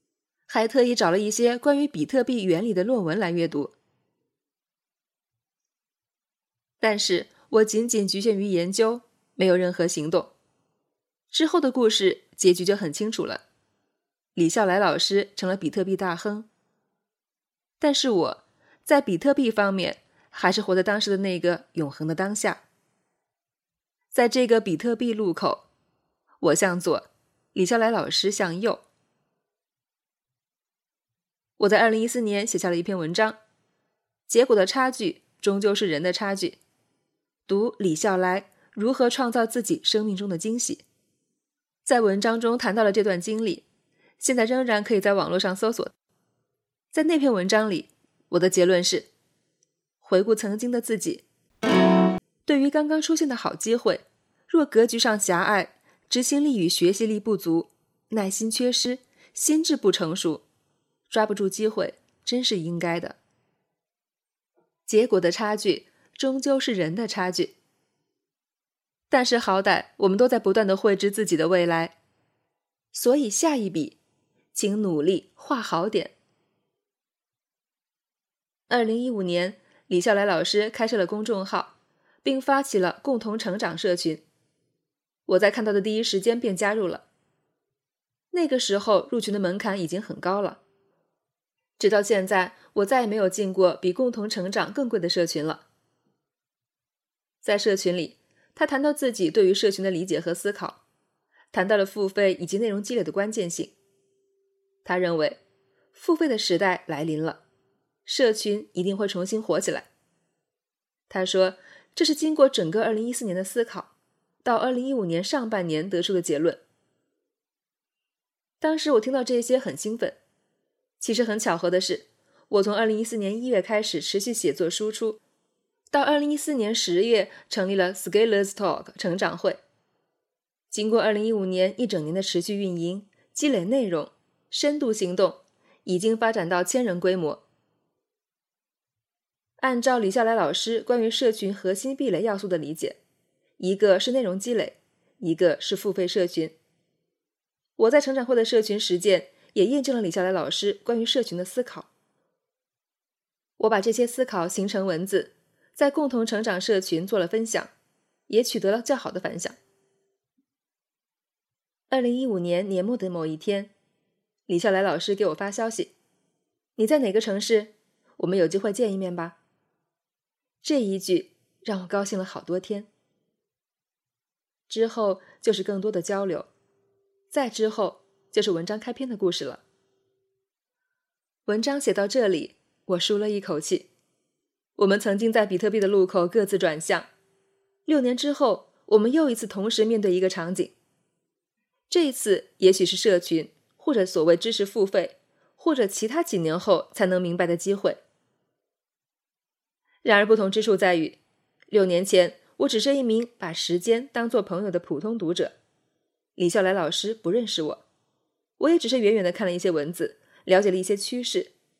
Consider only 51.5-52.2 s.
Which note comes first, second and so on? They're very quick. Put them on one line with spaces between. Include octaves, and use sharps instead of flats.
A3 C4 E4 F#3 F#4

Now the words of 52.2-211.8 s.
对于刚刚出现的好机会，若格局上狭隘，执行力与学习力不足，耐心缺失，心智不成熟，抓不住机会，真是应该的。结果的差距，终究是人的差距。但是好歹我们都在不断的绘制自己的未来，所以下一笔，请努力画好点。二零一五年，李笑来老师开设了公众号，并发起了共同成长社群。我在看到的第一时间便加入了。那个时候入群的门槛已经很高了，直到现在，我再也没有进过比共同成长更贵的社群了。在社群里。他谈到自己对于社群的理解和思考，谈到了付费以及内容积累的关键性。他认为，付费的时代来临了，社群一定会重新火起来。他说，这是经过整个2014年的思考，到2015年上半年得出的结论。当时我听到这些很兴奋。其实很巧合的是，我从2014年1月开始持续写作输出。到二零一四年十月，成立了 Scalers Talk 成长会。经过二零一五年一整年的持续运营、积累内容、深度行动，已经发展到千人规模。按照李笑来老师关于社群核心壁垒要素的理解，一个是内容积累，一个是付费社群。我在成长会的社群实践也验证了李笑来老师关于社群的思考。我把这些思考形成文字，在共同成长社群做了分享，也取得了较好的反响。二零一五年年末的某一天，李笑来老师给我发消息：“你在哪个城市？我们有机会见一面吧。”这一句让我高兴了好多天。之后就是更多的交流，再之后就是文章开篇的故事了。文章写到这里。我舒了一口气。我们曾经在比特币的路口各自转向，六年之后，我们又一次同时面对一个场景。这一次，也许是社群，或者所谓知识付费，或者其他几年后才能明白的机会。然而，不同之处在于，六年前我只是一名把时间当做朋友的普通读者，李笑来老师不认识我，我也只是远远的看了一些文字，了解了一些趋势。